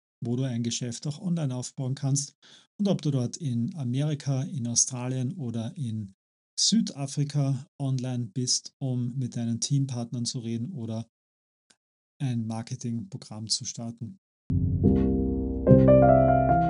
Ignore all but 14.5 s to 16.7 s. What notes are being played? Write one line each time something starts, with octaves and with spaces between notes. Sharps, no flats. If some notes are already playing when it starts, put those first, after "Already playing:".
Already playing: G1 F2 C3
C2 C3 G3 A#3
C2 C3 G3 C4 C5
D5
F5
E5
F5
E3 F5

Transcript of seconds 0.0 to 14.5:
wo du ein Geschäft auch online aufbauen kannst und ob du dort in Amerika, in Australien oder in Südafrika online bist, um mit deinen Teampartnern zu reden oder ein Marketingprogramm zu starten.